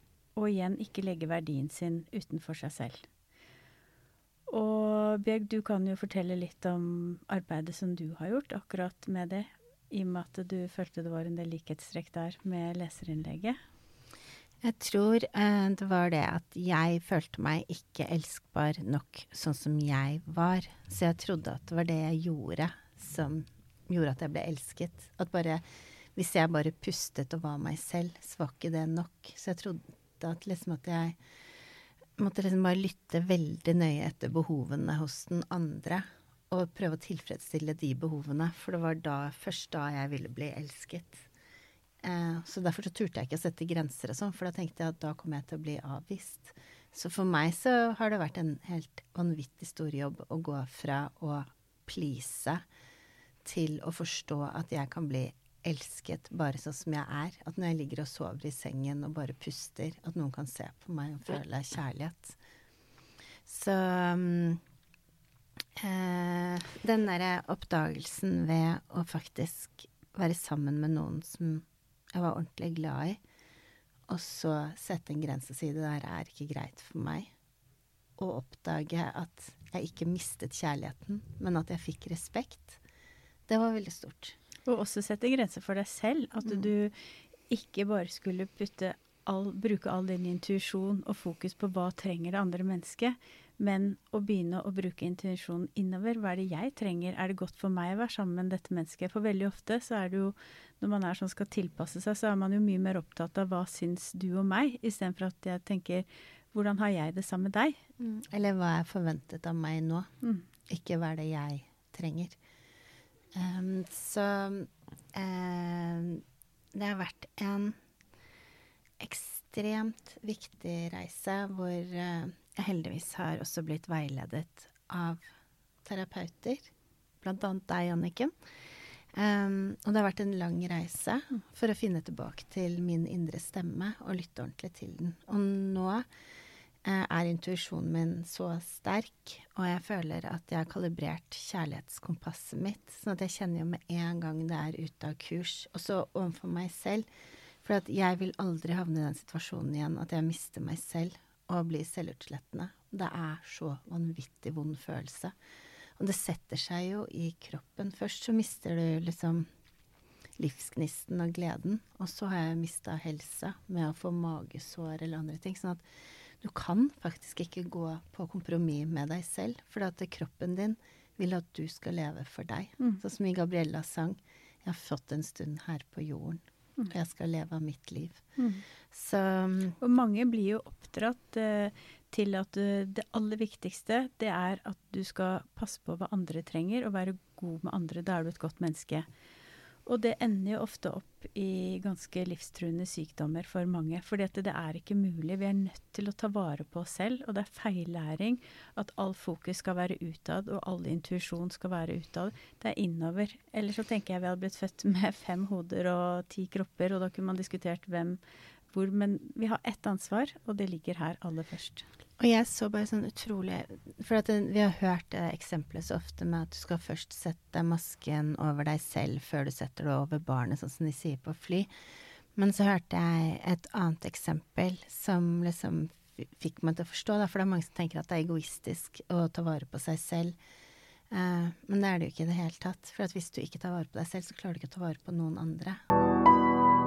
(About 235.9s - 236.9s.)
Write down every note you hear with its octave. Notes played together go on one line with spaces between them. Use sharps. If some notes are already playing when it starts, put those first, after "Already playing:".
Already playing: E2 B2 G3 A5
B5